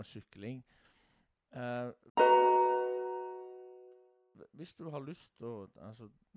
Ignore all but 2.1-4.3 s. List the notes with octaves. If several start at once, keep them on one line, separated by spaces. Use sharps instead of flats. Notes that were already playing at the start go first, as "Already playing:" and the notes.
F#4 B4 D#5 A#5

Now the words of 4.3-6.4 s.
hvis du har lyst til å altså,